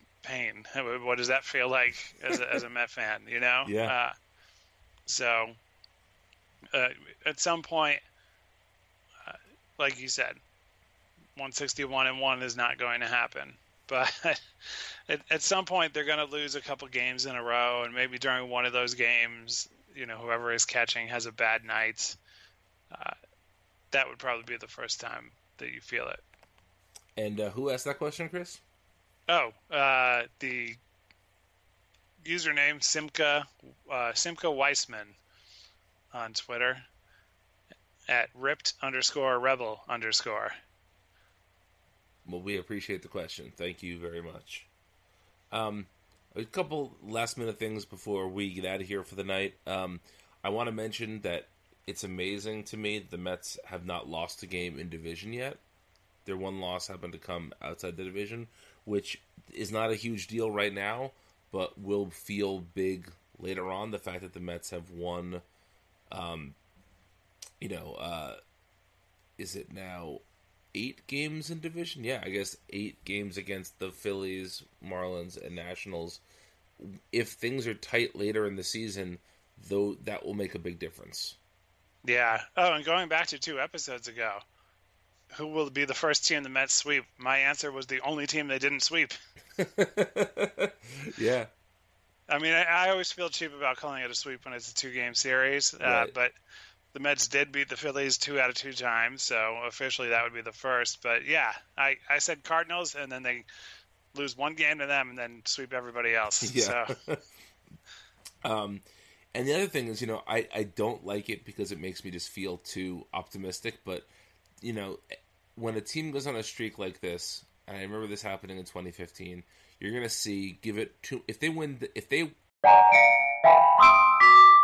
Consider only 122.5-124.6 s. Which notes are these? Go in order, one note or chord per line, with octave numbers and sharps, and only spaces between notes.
D5 F#5 G#5 A#5
F5 C#7 D7
E5 F5 G5 G#5 B5
C6 D#6 E6 D7
D6 B6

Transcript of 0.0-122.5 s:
pain? What does that feel like as a, as a Met fan? You know? Yeah. Uh, so, uh, at some point, uh, like you said, 161 and one is not going to happen. But at, at some point, they're going to lose a couple games in a row, and maybe during one of those games, you know, whoever is catching has a bad night. Uh, that would probably be the first time that you feel it. And uh, who asked that question, Chris? Oh, uh, the username Simca uh, Simca Weissman on Twitter at ripped underscore rebel underscore. Well, we appreciate the question. Thank you very much. Um, a couple last minute things before we get out of here for the night. Um, I want to mention that it's amazing to me that the Mets have not lost a game in division yet. Their one loss happened to come outside the division, which is not a huge deal right now, but will feel big later on. The fact that the Mets have won, um, you know, uh, is it now eight games in division? Yeah, I guess eight games against the Phillies, Marlins, and Nationals. If things are tight later in the season, though, that will make a big difference. Yeah. Oh, and going back to two episodes ago, who will be the first team the Mets sweep? My answer was the only team they didn't sweep. yeah. I mean, I, I, always feel cheap about calling it a sweep when it's a two-game series, uh, right. but the Mets did beat the Phillies two out of two times, so officially that would be the first. But yeah, I, I said Cardinals, and then they lose one game to them, and then sweep everybody else. Yeah. So. um, and the other thing is, you know, I, I don't like it because it makes me just feel too optimistic. But, you know, when a team goes on a streak like this, and I remember this happening in 2015, you're going to see, give it to if they win, the, if they,